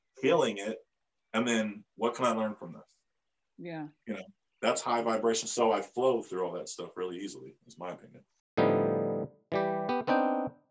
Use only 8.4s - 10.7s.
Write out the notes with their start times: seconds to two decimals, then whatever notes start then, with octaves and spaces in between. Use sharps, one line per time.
8.57 A2 D3 F3 G3 B3 D#4
9.52 E3 G3 G4
9.89 B3 G4
10.07 B3 C4 D4 D#4 G5